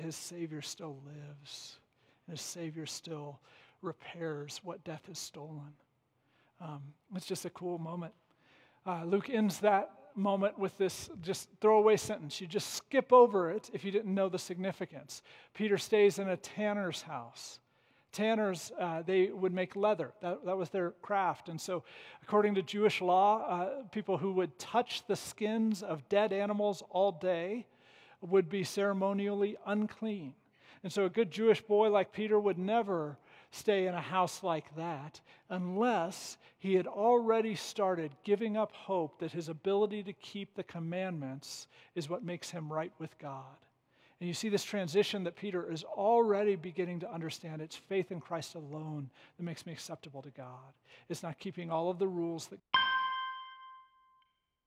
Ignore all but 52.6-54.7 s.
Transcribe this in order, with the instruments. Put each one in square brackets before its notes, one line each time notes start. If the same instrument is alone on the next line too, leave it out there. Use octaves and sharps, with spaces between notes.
[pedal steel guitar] C6 G6